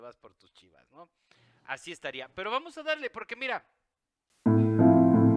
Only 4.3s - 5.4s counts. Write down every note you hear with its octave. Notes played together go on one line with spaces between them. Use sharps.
A2
F3 C4 E4
A2